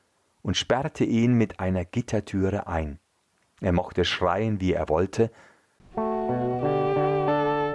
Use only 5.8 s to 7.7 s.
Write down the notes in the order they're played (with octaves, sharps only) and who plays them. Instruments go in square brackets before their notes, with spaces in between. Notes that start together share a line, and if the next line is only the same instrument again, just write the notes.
[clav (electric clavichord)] A3 [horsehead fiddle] F#4
[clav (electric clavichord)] B2
[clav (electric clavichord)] D3 [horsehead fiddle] G4
[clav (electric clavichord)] D3
[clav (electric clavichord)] D4 [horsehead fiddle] A4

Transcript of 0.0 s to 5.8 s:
und sperrte ihn mit einer Gittertüre ein. Er mochte schreien, wie er wollte,